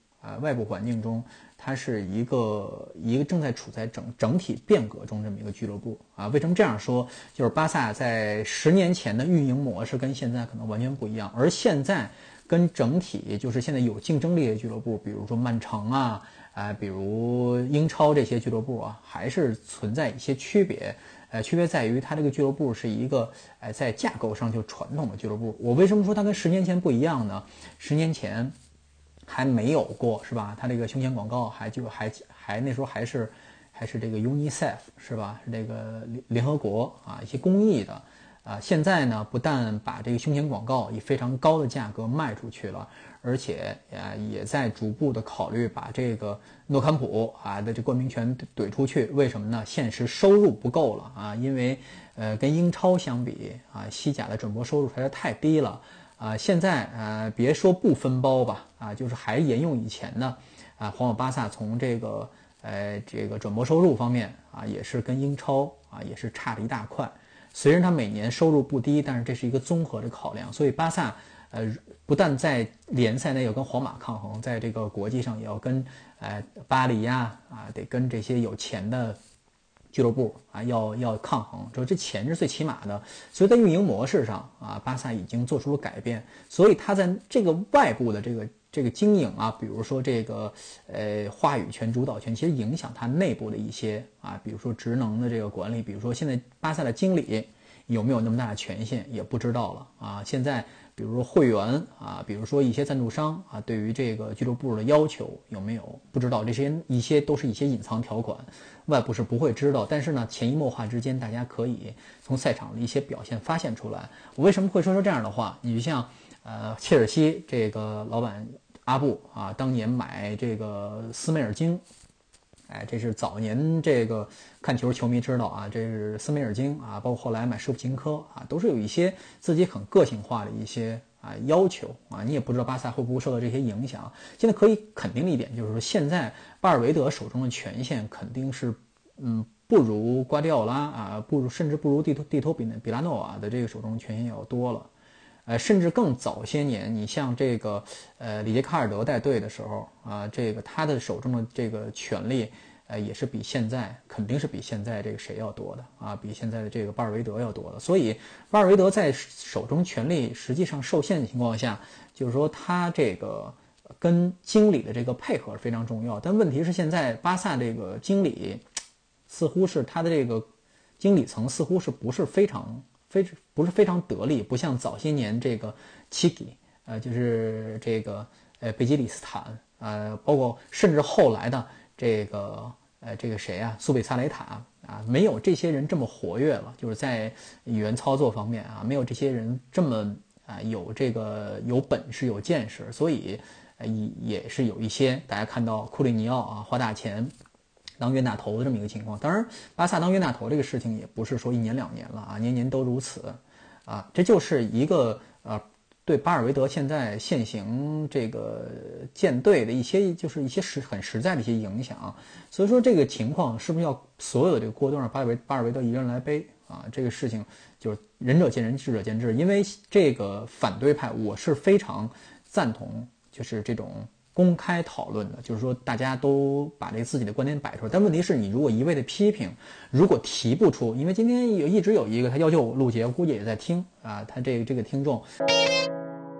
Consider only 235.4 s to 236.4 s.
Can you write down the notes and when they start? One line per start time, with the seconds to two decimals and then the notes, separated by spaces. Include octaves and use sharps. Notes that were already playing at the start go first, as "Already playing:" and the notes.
Already playing: C#3 E3
235.49 A#4
235.67 C5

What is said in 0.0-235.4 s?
啊外部环境中。它是一个一个正在处在整整体变革中这么一个俱乐部啊。为什么这样说？就是巴萨在十年前的运营模式跟现在可能完全不一样，而现在跟整体就是现在有竞争力的俱乐部，比如说曼城啊，啊，比如英超这些俱乐部啊，还是存在一些区别。呃，区别在于它这个俱乐部是一个呃在架构上就传统的俱乐部。我为什么说它跟十年前不一样呢？十年前。还没有过是吧？它这个胸前广告还就还还那时候还是 还是这个 UNICEF 是吧？是这个联联合国啊一些公益的啊。现在呢，不但把这个胸前广告以非常高的价格卖出去了，而且啊也在逐步的考虑把这个诺坎普啊的这冠名权怼出去。为什么呢？现实收入不够了啊，因为呃跟英超相比啊，西甲的转播收入实在太低了。啊，现在呃，别说不分包吧，啊，就是还沿用以前的，啊，皇马、巴萨从这个呃这个转播收入方面啊，也是跟英超啊也是差了一大块。虽然它每年收入不低，但是这是一个综合的考量。所以巴萨呃不但在联赛内要跟皇马抗衡，在这个国际上也要跟呃巴黎呀啊得跟这些有钱的。俱乐部啊，要要抗衡，说这钱是最起码的，所以在运营模式上啊，巴萨已经做出了改变，所以他在这个外部的这个这个经营啊，比如说这个呃话语权、主导权，其实影响他内部的一些啊，比如说职能的这个管理，比如说现在巴萨的经理有没有那么大的权限，也不知道了。啊，现在。比如说会员啊，比如说一些赞助商啊，对于这个俱乐部的要求有没有不知道？这些一些都是一些隐藏条款，外部是不会知道。但是呢，潜移默化之间，大家可以从赛场的一些表现发现出来。我为什么会说出这样的话？你就像呃，切尔西这个老板阿布啊，当年买这个斯梅尔金。哎，这是早年这个看球球迷知道啊，这是斯梅尔金啊，包括后来买舍甫琴科啊，都是有一些自己很个性化的一些啊要求啊，你也不知道巴萨会不会受到这些影响。现在可以肯定的一点就是说，现在巴尔韦德手中的权限肯定是嗯不如瓜迪奥拉啊，不如甚至不如蒂托蒂托比比拉诺瓦的这个手中权限要多了。呃，甚至更早些年，你像这个呃里杰卡尔德带队的时候啊，这个他的手中的这个权力。呃，也是比现在肯定是比现在这个谁要多的啊，比现在的这个巴尔韦德要多的。所以巴尔韦德在手中权力实际上受限的情况下，就是说他这个跟经理的这个配合非常重要。但问题是现在巴萨这个经理似乎是他的这个经理层似乎是不是非常非不是非常得力，不像早些年这个齐吉呃，就是这个呃贝基里斯坦呃，包括甚至后来的。这个呃，这个谁啊？苏贝萨雷塔啊，没有这些人这么活跃了，就是在语言操作方面啊，没有这些人这么啊有这个有本事、有见识，所以也也是有一些大家看到库里尼奥啊花大钱当冤大头的这么一个情况。当然，巴萨当冤大头这个事情也不是说一年两年了啊，年年都如此啊，这就是一个呃。对巴尔韦德现在现行这个舰队的一些，就是一些实很实在的一些影响，所以说这个情况是不是要所有的这个锅都让巴尔维巴尔韦德一个人来背啊？这个事情就是仁者见仁，智者见智。因为这个反对派，我是非常赞同，就是这种。公开讨论的，就是说大家都把这自己的观点摆出来。但问题是你如果一味的批评，如果提不出，因为今天有一直有一个他要求我录节，估计也在听啊。他这这个听众